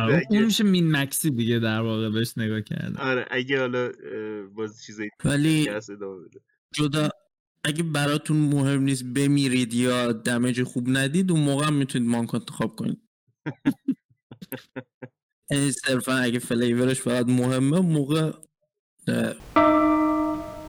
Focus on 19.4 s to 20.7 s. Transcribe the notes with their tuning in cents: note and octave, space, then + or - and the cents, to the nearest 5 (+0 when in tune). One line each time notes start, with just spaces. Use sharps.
D#4 -10 E5 +15 D6 +0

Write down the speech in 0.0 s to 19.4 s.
اون اگه میشه مین مکسی دیگه در واقع بهش نگاه کرده آره اگه حالا باز چیزایی ولی جدا اگه براتون مهم نیست بمیرید یا دمج خوب ندید اون موقع هم می‌تونید مانک انتخاب کنید. یعنی صرفا اگه فلیورش فقط مهمه موقع